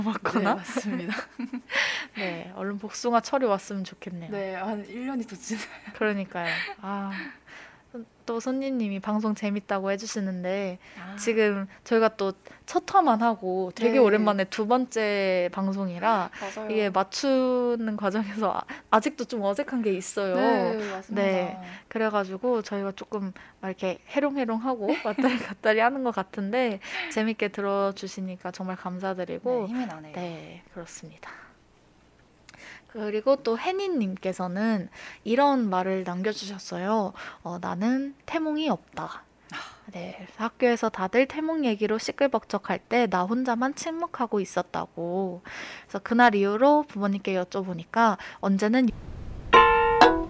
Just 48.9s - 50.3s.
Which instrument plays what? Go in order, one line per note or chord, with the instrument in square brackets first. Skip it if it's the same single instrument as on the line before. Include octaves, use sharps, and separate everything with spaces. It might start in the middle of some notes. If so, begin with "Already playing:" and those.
[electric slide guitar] A#4 A5 [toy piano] C6
[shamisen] E4 F#4 B4